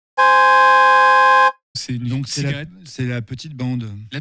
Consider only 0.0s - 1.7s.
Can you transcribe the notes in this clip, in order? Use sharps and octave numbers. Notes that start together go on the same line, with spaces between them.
C5 G#5